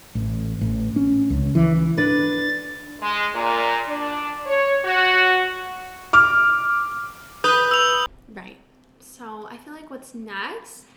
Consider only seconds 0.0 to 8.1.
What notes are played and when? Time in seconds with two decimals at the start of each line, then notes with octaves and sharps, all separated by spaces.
0.15 A1
0.61 A1
0.96 C#4
1.30 C#2
1.55 E3
1.97 D4 B4 A6
3.01 G#3
3.35 A#2
3.88 D4
4.46 C#5
4.85 F#4
6.13 D6 F6
7.44 B4 D#6 G6 G7
7.71 E6 F7